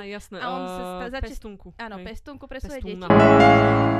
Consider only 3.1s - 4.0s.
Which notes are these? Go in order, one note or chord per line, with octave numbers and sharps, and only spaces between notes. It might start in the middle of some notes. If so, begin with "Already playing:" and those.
Already playing: A1 A2 E3 G#3 C#4
E5
F5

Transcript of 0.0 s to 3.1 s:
jasné, A on sa uh, sta- začne- pestunku. Áno, hej. pestunku pre svoje Pestúna.